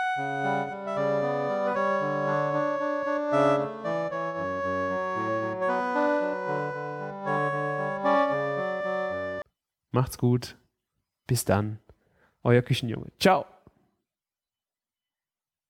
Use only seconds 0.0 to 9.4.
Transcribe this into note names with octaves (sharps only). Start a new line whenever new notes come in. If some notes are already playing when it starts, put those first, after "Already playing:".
Already playing: F#5
C#3
G3
G3
E5
C#3 D5
B3
G3
B4
G3 C#5
D3
D4
D4
D4
D4
C#3 E5
A3
E3 D5
E3 C#5
F#2
F#2
F#3
A2
F#3
C#5
B3 B4
D4
F#3
D3
D3
G3
D3 C#5
D3
G3
C#4 D5
C#3
F#3
F#3
F#2